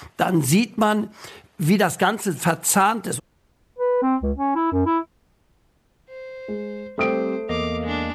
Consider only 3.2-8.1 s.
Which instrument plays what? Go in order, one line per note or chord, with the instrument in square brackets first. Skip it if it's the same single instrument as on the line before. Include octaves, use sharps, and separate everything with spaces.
[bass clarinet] B4
C4
C#2
C#4
E4
F#2
E4
[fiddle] C5
[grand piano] G#3
[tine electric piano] G3 C4 G4 [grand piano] A3 D#6 D7 [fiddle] C5
[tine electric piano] E2 A#3 D#5 [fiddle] F5 D6
[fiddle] G#3 D4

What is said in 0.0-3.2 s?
Dann sieht man, wie das Ganze verzahnt ist.